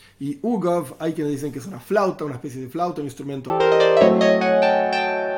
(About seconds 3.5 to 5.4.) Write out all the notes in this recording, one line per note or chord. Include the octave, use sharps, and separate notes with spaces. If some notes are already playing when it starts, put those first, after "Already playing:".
Already playing: E3 G4 A4 C5 D5
A#4 C5
D#5
C5 D5
E5
F#3 A3 C4 E4 C#5 D#5
C#5 D#5
F#5 G#5
G5 A5
G5 A5